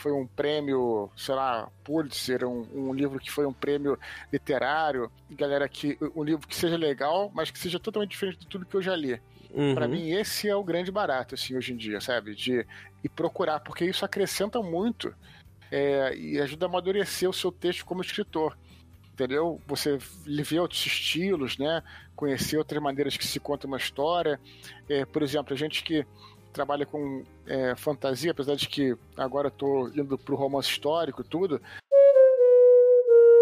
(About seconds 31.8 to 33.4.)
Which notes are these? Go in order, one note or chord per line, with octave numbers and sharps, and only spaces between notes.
C#5
C5
B4
A#4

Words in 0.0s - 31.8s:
foi um prêmio, sei lá, Pulitzer, um, um livro que foi um prêmio literário, galera, que um livro que seja legal, mas que seja totalmente diferente de tudo que eu já li. Uhum. Para mim, esse é o grande barato, assim, hoje em dia, sabe? De e procurar, porque isso acrescenta muito é, e ajuda a amadurecer o seu texto como escritor entendeu? Você ver outros estilos, né? Conhecer outras maneiras que se conta uma história. É, por exemplo, a gente que trabalha com é, fantasia, apesar de que agora estou indo para o romance histórico tudo,